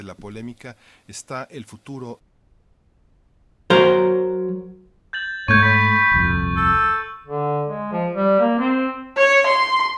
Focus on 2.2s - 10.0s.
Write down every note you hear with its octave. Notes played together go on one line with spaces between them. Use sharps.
F#3 A#4 C5
G6 A6 F#7
G#2 A3 C#5 C#6 G6
B5
D#1 C2 F2
A4
D3
G#3
F3
G3
A#3
C4
C#5
C6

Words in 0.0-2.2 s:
la polémica, está el futuro